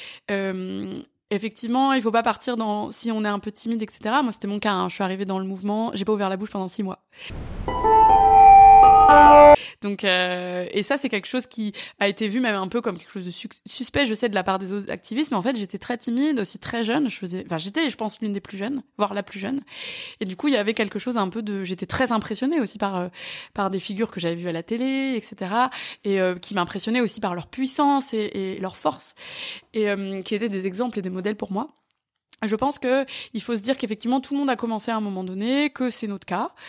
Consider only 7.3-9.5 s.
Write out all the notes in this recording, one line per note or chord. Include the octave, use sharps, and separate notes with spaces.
B5
A4
G5
D#6
D4
F5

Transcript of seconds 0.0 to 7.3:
Euh, effectivement, il faut pas partir dans si on est un peu timide, etc. Moi, c'était mon cas. hein. Je suis arrivée dans le mouvement, j'ai pas ouvert la bouche pendant six mois.